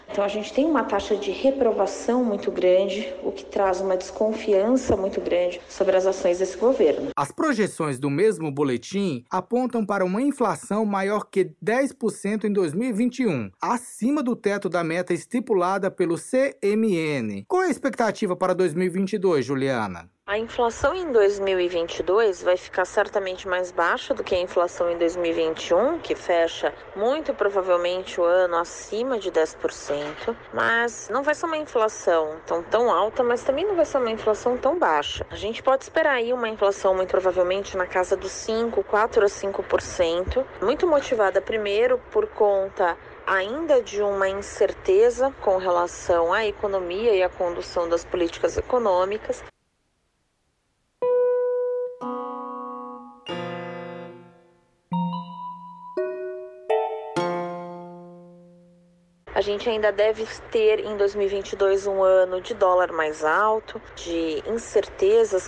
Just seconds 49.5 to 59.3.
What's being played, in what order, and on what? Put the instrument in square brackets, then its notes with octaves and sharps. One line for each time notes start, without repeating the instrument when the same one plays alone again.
[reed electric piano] B4
[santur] B3 C#4
[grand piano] B2 F3 F7
[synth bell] F3 A#5
B5
F#4 D#5
A4 D#5 E5 F#5 G5 A5
[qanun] F3 C#6